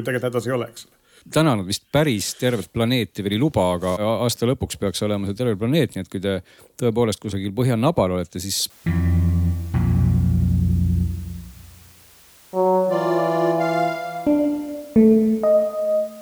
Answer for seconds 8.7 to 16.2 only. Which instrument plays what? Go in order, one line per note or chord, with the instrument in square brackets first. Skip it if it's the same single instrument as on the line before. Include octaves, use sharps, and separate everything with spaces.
[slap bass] F2 E3
B1 F2 A#2
[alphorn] F#3
[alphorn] E3 [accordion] F4 D5
[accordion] F5
[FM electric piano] D4
A3
D#5